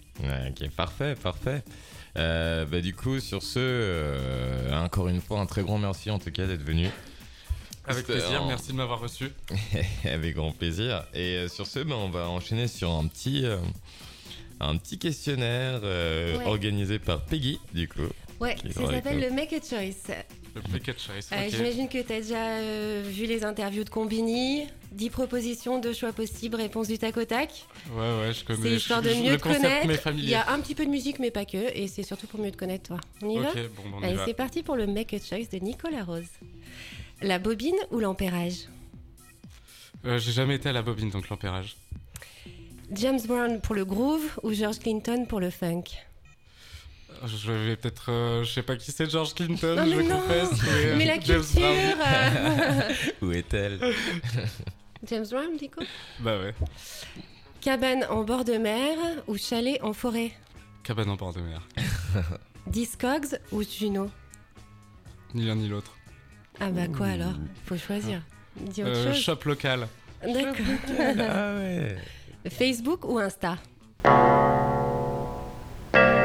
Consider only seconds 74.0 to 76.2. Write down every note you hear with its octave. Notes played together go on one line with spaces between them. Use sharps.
C#2 B2
C2 A#3 E5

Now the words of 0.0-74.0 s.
ouais, ok, parfait, parfait. Euh, bah, du coup, sur ce, euh, encore une fois, un très grand merci en tout cas d'être venu. Avec plaisir, merci de m'avoir reçu. Avec grand plaisir. Et euh, sur ce, bah, on va enchaîner sur un petit, euh, un petit questionnaire euh, Ouais. organisé par Peggy, du coup. Ouais, ça s'appelle le Make a Choice. Le Packet Choice. Euh. J'imagine que tu as déjà euh, vu les interviews de Combini. 10 propositions, 2 choix possibles, réponse du tac au tac. Ouais, ouais, je connais. C'est histoire de je- mieux te connaître. Il y a un petit peu de musique, mais pas que. Et c'est surtout pour mieux te connaître, toi. On y va Ok, bon, bon, on y Allez, va. c'est parti pour le Make a Choice de Nicolas Rose. La bobine ou l'ampérage Euh, J'ai jamais été à la bobine, donc l'ampérage. James Brown pour le groove ou George Clinton pour le funk Je vais peut-être. euh, je sais pas qui c'est George Clinton, Non, je mais non. confesse. Mais, euh, Mais la James culture euh, Où est-elle? James Brown, du coup Bah ouais. Cabane en bord de mer ou chalet en forêt? Cabane en bord de mer. Discogs ou Juno? Ni l'un ni l'autre. Ah bah quoi alors? Faut choisir. Dis autre Euh, chose. shop local. D'accord. Ah ouais. Facebook ou Insta?